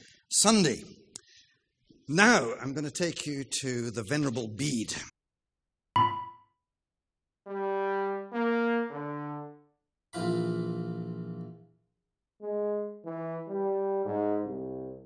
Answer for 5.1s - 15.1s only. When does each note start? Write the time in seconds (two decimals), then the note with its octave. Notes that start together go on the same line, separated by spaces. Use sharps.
5.96 B5
7.46 G3
8.32 A#3
8.90 D3
10.13 A#1 E3 F4 B5
12.42 G#3
13.05 E3
13.48 G3
14.05 G#2
14.44 C2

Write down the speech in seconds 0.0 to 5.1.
Sunday. Now I'm going to take you to the Venerable Bede.